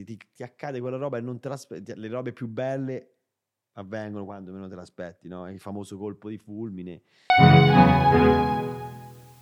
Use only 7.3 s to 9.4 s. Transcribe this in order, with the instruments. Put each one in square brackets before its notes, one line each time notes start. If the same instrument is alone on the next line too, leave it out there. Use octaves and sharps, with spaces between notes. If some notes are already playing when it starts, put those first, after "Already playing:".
Already playing: [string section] F#5
F#2 C#3 E3 G#3
E2 C#3 F#3 B3 G#5
E2 B2 G#3 B3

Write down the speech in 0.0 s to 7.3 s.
Ti, ti accade quella roba e non te l'aspetti. Le robe più belle avvengono quando meno te l'aspetti, no? Il famoso colpo di fulmine,